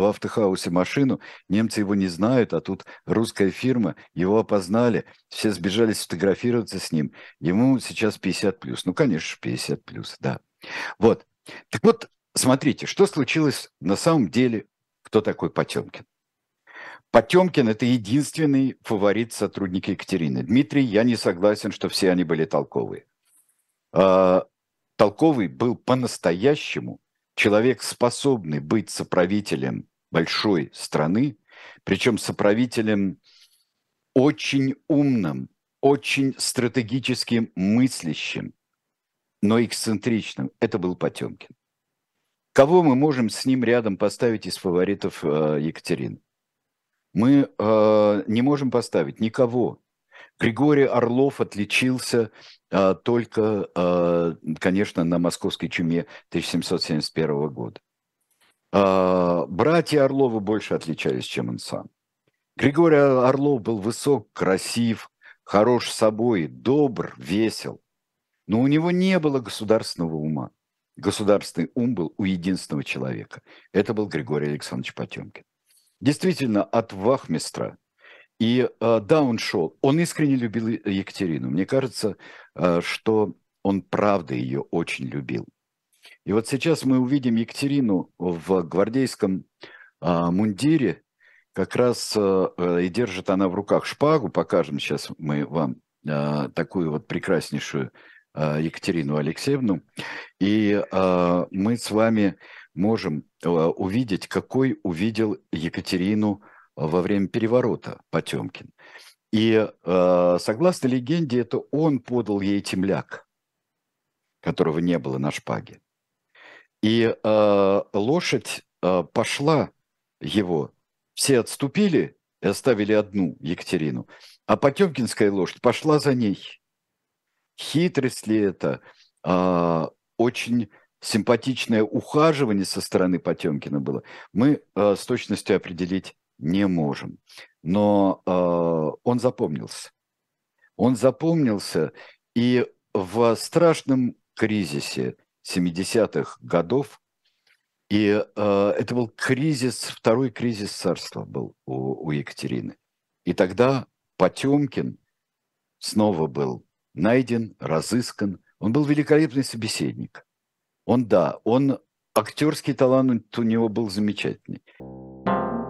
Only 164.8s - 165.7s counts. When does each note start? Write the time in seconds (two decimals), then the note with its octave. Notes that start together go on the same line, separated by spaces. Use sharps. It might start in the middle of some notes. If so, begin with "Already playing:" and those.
Already playing: C2
165.26 C#2 C3 F3 G3
165.39 G#3
165.52 A#3